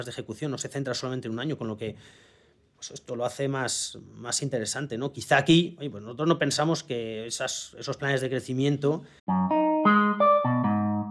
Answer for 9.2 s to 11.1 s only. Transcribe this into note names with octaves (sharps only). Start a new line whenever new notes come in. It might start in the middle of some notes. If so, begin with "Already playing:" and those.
F#2
D#4
G#3
D5
B2
G#2